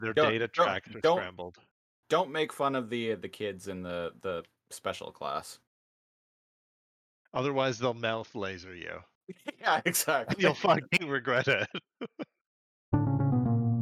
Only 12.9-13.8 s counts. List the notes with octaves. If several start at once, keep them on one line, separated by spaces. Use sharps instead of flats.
A2 D3 D4
C#3 C#4
C#3 C#4
B2 B3
A#2 A#3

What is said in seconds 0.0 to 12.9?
their Don't- data don't- tracks are don't- scrambled. Don't make fun of the the kids in the the special class. Otherwise they'll mouth laser you. yeah, exactly. You'll fucking regret it.